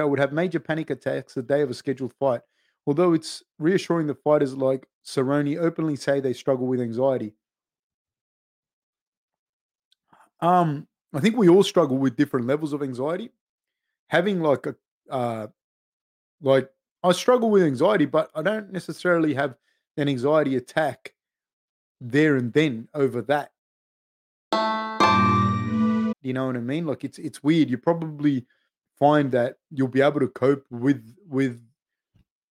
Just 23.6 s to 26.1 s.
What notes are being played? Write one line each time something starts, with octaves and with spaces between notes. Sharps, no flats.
A3
G2 A#2 C5 A5 D6 A#6
A3 B4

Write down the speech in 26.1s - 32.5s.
You know what I mean? Like it's it's weird. You probably find that you'll be able to cope with with